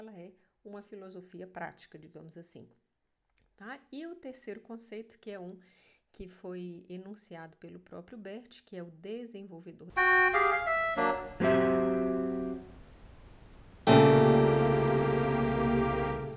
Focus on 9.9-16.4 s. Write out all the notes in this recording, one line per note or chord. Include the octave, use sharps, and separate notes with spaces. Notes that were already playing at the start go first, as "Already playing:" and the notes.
F#4 G5
G4 G#4 F5
F5
E5
F#3 A#3 D4
F#3 A#3 C4 G4 E5
C2 A#2 C#3 A3 A#3 G4 G5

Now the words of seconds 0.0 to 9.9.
ela é uma filosofia prática, digamos assim. Tá? E o terceiro conceito, que é um que foi enunciado pelo próprio Bert, que é o desenvolvedor